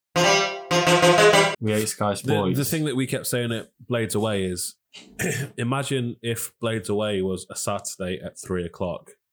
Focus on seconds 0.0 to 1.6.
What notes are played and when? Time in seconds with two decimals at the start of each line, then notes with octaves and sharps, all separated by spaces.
0.16 F3
0.24 G3
0.71 F3
0.87 F3
1.02 F3
1.18 G#3
1.33 G3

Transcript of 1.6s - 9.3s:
We hate Sky Sports. the thing that we kept saying at Blades Away is imagine if Blades Away was a Saturday at three o'clock.